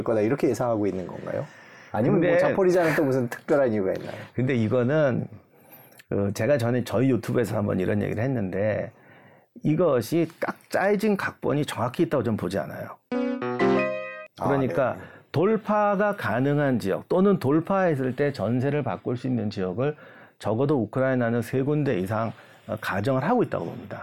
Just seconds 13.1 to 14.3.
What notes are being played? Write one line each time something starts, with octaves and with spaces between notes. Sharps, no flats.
B3 C#4
B2
C3 G3 C4 F4 C6 B6
C5 D#5 D#7